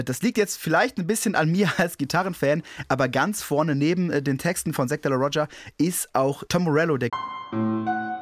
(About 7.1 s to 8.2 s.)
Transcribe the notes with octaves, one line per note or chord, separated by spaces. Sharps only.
C6
A2
F#5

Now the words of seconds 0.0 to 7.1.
das liegt jetzt vielleicht ein bisschen an mir als Gitarrenfan, aber ganz vorne neben äh, den Texten von Zack Roger ist auch Tom Morello, der